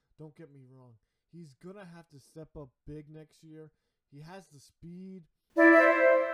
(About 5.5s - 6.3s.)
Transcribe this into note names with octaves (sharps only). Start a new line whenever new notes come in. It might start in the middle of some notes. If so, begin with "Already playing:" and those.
E4 D5
E5
C5